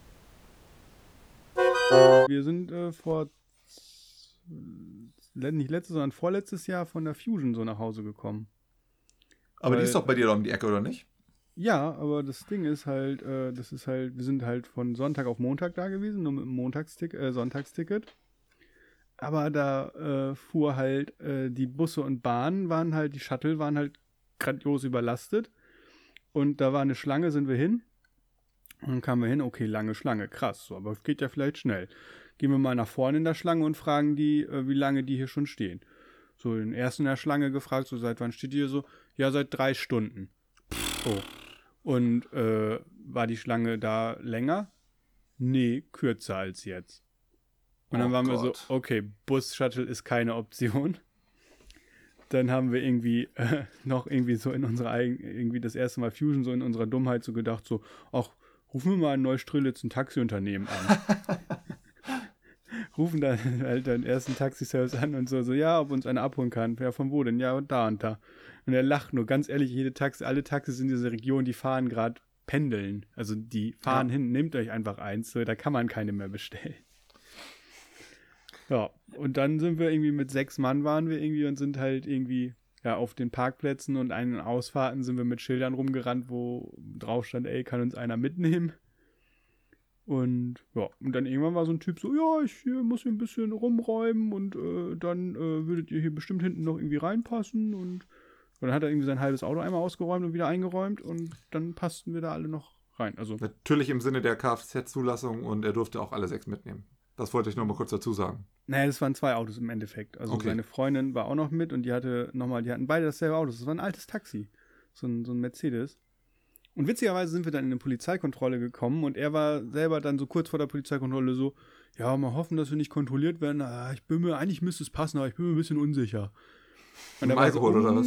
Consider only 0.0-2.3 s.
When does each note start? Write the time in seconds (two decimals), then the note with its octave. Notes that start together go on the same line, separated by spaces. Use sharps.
1.58 F#4 B4 C5
1.74 B4 D#6 G6
1.91 C3 F#4 F#6
2.10 C5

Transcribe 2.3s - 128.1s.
Wir sind äh, vor nicht letztes, sondern vorletztes Jahr von der Fusion so nach Hause gekommen. Aber die ist doch bei dir da um die Ecke, oder nicht? Ja, aber das Ding ist halt, äh, das ist halt, wir sind halt von Sonntag auf Montag da gewesen, nur mit dem Montagstick äh, Sonntagsticket. Aber da äh, fuhr halt äh, die Busse und Bahnen waren halt, die Shuttle waren halt grandios überlastet. Und da war eine Schlange, sind wir hin. Und dann kamen wir hin, okay, lange Schlange, krass, so, aber es geht ja vielleicht schnell. Gehen wir mal nach vorne in der Schlange und fragen die, äh, wie lange die hier schon stehen. So, den ersten in der Schlange gefragt, so seit wann steht ihr so? Ja, seit drei Stunden. Oh. Und äh, war die Schlange da länger? Nee, kürzer als jetzt. Und dann Oh waren wir Gott. so, okay, Bus-Shuttle ist keine Option. Dann haben wir irgendwie äh, noch irgendwie so in unserer eigenen, irgendwie das erste Mal Fusion so in unserer Dummheit so gedacht, so, ach, rufen wir mal in Neustrelitz ein Taxiunternehmen an. rufen dann halt den ersten Taxiservice an und so, so, ja, ob uns einer abholen kann. Ja, von wo denn? Ja, da und da. Und er lacht nur, ganz ehrlich, jede Taxi, alle Taxis in dieser Region, die fahren gerade pendeln. Also die fahren Ja. hin, nehmt euch einfach eins, so, da kann man keine mehr bestellen. Ja, und dann sind wir irgendwie mit sechs Mann waren wir irgendwie und sind halt irgendwie ja auf den Parkplätzen und einen Ausfahrten sind wir mit Schildern rumgerannt, wo drauf stand, ey, kann uns einer mitnehmen? Und ja, und dann irgendwann war so ein Typ so, ja, ich hier muss hier ein bisschen rumräumen und äh, dann äh, würdet ihr hier bestimmt hinten noch irgendwie reinpassen und, und dann hat er irgendwie sein halbes Auto einmal ausgeräumt und wieder eingeräumt und dann passten wir da alle noch rein. Also Natürlich im Sinne der Kfz-Zulassung und er durfte auch alle sechs mitnehmen. Das wollte ich nur mal kurz dazu sagen. Naja, das waren zwei Autos im Endeffekt. Also Okay. seine Freundin war auch noch mit und die hatte nochmal, die hatten beide dasselbe Auto. Das war ein altes Taxi. So ein, so ein Mercedes. Und witzigerweise sind wir dann in eine Polizeikontrolle gekommen und er war selber dann so kurz vor der Polizeikontrolle so, ja, mal hoffen, dass wir nicht kontrolliert werden. Ah, ich bin mir, eigentlich müsste es passen, aber ich bin mir ein bisschen unsicher. Und Mit er war so, Alkohol oder oh was?